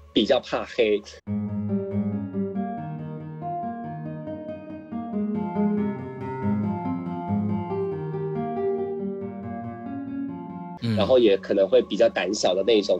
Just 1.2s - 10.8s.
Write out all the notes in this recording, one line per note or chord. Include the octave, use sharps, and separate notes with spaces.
G#2
G#2
G3
G#2
C#4
G3
A#3
D#3
D#3
D#3
F4
A#3
D#3
D#4
D#4
D#4
D#4
A#3
G#3
F3
G#3
C3
C3
C3
G#2
F3
C4
F3
G#2
F3
G4
D#3
G4
A#3
G4
G4
G3
A#2
A#2
A#2
C#4
C#4
F3
F3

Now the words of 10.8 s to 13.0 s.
然后也可能会比较胆小的那种。